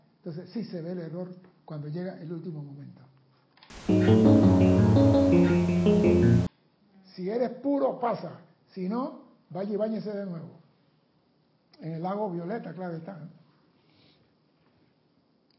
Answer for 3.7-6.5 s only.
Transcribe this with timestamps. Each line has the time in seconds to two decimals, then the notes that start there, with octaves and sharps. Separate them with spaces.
3.89 G#2 F#3
4.07 A2 A3
4.24 G#2 C#4
4.43 F#2 C#4
4.61 F#3
4.78 A2
4.96 C#4
5.14 C#4
5.32 F3
5.50 F3
5.68 F3
5.86 G#3
6.04 F2 F3
6.23 A#2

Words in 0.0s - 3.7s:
Entonces, sí se ve el error cuando llega el último momento.